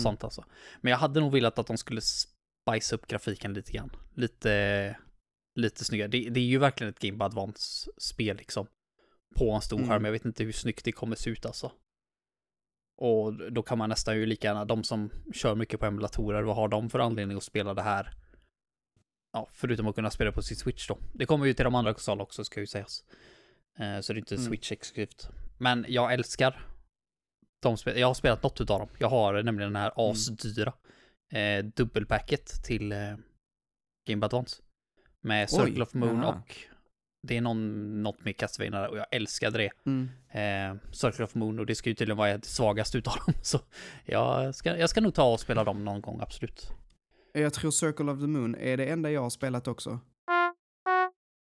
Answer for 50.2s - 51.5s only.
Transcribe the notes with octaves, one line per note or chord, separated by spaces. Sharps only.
F4
F#4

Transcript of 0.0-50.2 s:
sant alltså. Men jag hade nog velat att de skulle spice upp grafiken lite grann. Lite, lite snyggare. Det, det är ju verkligen ett Game Boy Advance-spel liksom. På en stor Mm. skärm. Jag vet inte hur snyggt det kommer se ut alltså. Och då kan man nästan ju lika gärna, de som kör mycket på emulatorer, vad har de för anledning att spela det här? Ja, förutom att kunna spela på sin Switch då. Det kommer ju till de andra konsolerna också, ska ju sägas. Eh, så det är inte Mm. Switch-exklusivt. Men jag älskar de spel. Jag har spelat något utav dem. Jag har nämligen den här Mm. asdyra eh, dubbelpacket till eh, Game Advance. Med Circle Oj, of Moon jaha. och det är någon, något med där och jag älskade det. Mm. Eh, Circle of Moon och det ska ju tydligen vara det svagaste utav dem. Så jag ska, jag ska nog ta och spela dem någon gång, absolut. Jag tror Circle of the Moon är det enda jag har spelat också.